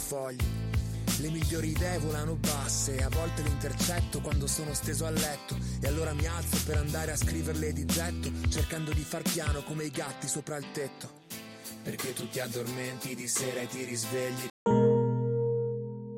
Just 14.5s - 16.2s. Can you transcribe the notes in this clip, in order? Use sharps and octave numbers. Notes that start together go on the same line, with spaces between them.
B2 G#3 A#4